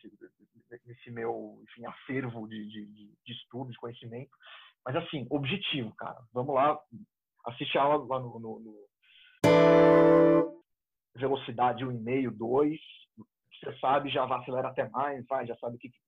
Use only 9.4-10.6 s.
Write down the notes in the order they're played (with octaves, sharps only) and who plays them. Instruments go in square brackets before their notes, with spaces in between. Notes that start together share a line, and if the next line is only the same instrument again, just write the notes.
[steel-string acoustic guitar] E3 D4 [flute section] A4 B4 C6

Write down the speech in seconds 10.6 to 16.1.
velocidade 1,5, 2. Você sabe, já acelera até mais, vai, já sabe o que.